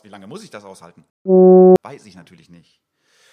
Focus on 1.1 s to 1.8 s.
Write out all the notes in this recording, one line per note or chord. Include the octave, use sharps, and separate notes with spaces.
F#3